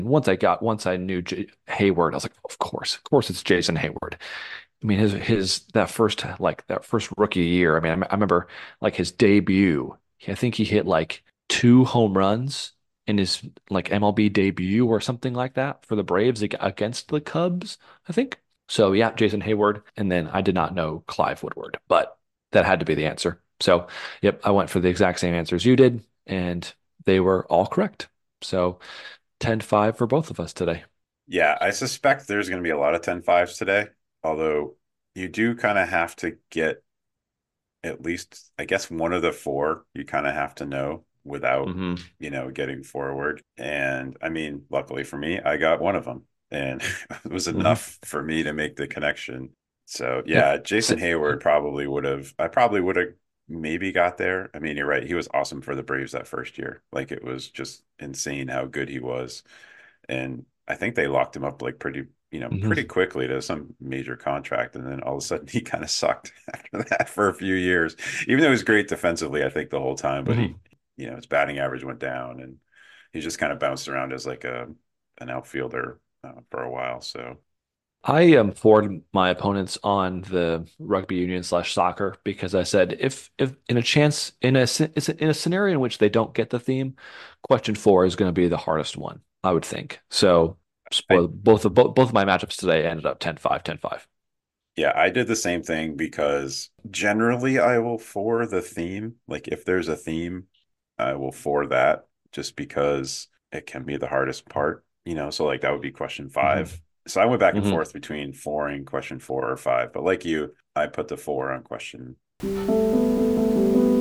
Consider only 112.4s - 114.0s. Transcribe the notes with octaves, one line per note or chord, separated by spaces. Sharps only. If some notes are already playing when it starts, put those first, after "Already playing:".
G3
A3
B3
A3
A3
G3
B3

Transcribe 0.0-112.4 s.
once I got once I knew J- Heyward, I was like, of course, of course, it's Jason Heyward. I mean, his his that first like that first rookie year. I mean, I, I remember like his debut. I think he hit like two home runs in his like MLB debut or something like that for the Braves against the Cubs, I think. So yeah, Jason Heyward, and then I did not know Clive Woodward, but that had to be the answer. So yep, I went for the exact same answers you did, and they were all correct. So 10-5 for both of us today. Yeah, I suspect there's going to be a lot of 10-5s today, although you do kind of have to get at least, I guess, one of the four you kind of have to know without mm-hmm. you know getting forward and i mean luckily for me i got one of them and it was mm-hmm. enough for me to make the connection so yeah jason heyward probably would have i probably would have maybe got there i mean you're right he was awesome for the braves that first year like it was just insane how good he was and i think they locked him up like pretty you know, Mhm. pretty quickly to some major contract. And then all of a sudden he kind of sucked after that for a few years. Even though he was great defensively, I think the whole time, but he, Mhm. you know, his batting average went down and he just kind of bounced around as like a an outfielder uh, for a while. So I um forward my opponents on the rugby union slash soccer because I said if if in a chance in a sce- it's a- in a scenario in which they don't get the theme, question four is going to be the hardest one, I would think. So I both of both, both of my matchups today ended up 10-5, 10-5. Yeah, I did the same thing because generally I will for the theme. Like if there's a theme, I will for that just because it can be the hardest part, you know. So like that would be question hmm five. So I went back and hmm forth between four and question four or five. But like you, I put the four on question